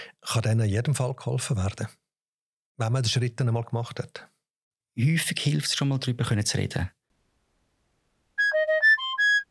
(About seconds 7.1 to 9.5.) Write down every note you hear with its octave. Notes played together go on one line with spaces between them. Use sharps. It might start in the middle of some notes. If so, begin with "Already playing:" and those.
G#6
D#5
D#5
A6
C6
G#6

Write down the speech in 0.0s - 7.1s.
kann denen in jedem Fall geholfen werden, wenn man den Schritt einmal gemacht hat. Häufig hilft es schon mal darüber zu reden.